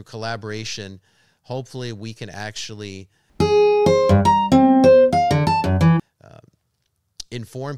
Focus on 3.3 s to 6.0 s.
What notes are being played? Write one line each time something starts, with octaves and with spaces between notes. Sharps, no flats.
G#4
C5
G2
A#5
C4
C5
F5
D3
A5
F#2
E3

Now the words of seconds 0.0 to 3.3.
collaboration, hopefully we can actually